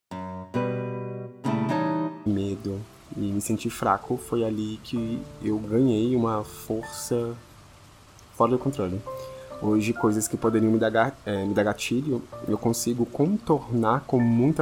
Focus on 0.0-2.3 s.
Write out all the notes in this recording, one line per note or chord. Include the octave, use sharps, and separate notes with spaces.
F#2
B2 G3 B4
A#2 C#3 E3 G3 A3 E4
E3 G3 D#4 C#5 A5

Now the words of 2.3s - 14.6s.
medo e me senti fraco, foi ali que eu ganhei uma força fora do controle. Hoje, coisas que poderiam me dar, é, me dar gatilho, eu consigo contornar com muita